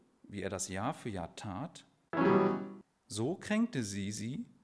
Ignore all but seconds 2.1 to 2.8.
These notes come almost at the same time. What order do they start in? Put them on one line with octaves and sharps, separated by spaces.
E3 C#4 F#3 G3 B2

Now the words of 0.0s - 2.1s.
wie er das Jahr für Jahr tat,